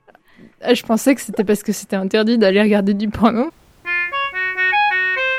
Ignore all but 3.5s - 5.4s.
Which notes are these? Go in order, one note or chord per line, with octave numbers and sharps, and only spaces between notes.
F4
C#5
F#4
F#4
G#5
F#4
C5